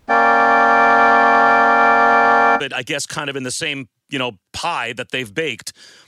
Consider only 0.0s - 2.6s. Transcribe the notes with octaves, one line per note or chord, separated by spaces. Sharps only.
A#3 C#4 D5 G5